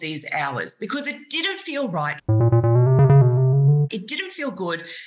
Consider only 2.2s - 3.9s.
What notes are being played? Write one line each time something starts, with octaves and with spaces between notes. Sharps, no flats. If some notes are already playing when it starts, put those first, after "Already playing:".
A2
A#2
A#2
A#2
B2
C3
C#3
C3
C#3
B2
C3
C#3
D3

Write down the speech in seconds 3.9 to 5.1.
It didn't feel good.